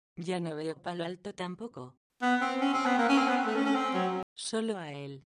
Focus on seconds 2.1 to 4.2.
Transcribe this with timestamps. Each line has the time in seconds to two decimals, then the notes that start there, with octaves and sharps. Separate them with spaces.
2.22 B3
2.41 C4
2.61 C#4
2.73 C4
2.85 B3
2.98 A#3
3.09 C#4
3.18 C4
3.28 B3
3.46 A3
3.55 C#4
3.65 C#4
3.75 C4
3.94 F#3